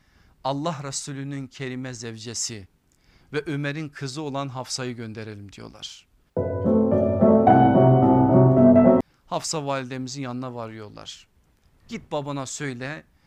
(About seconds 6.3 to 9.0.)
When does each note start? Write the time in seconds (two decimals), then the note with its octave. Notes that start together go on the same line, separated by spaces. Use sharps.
6.37 F#2 B4
6.64 F#3 A3 C4 C5
6.91 F#2 D5
7.19 F#3 A3 C4 E5
7.29 D5
7.47 C2 F#5
7.74 C3 F#3
8.02 C2
8.29 C3 F#3
8.57 G1 E5
8.76 E5
8.84 F#3 C4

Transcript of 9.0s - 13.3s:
Hafsa validemizin yanına varıyorlar. Git babana söyle